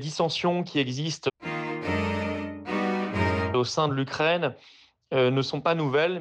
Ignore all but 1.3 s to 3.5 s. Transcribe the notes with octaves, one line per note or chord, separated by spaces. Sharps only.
D#3 A#3 F4
F#2 G#3 D4 A4 A#4 D#5
G3 B3 D#4 F#4
F#2 A2 G#3 D#4 G#4 A#4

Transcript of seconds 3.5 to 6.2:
au sein de l'Ukraine euh, ne sont pas nouvelles,